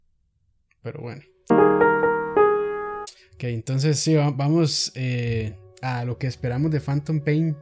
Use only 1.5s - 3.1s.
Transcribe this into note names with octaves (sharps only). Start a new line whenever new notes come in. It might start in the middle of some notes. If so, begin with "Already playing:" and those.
Already playing: D#3 G3 A#3
G#4
A#4
A#4
G#4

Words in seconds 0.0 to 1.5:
Pero bueno.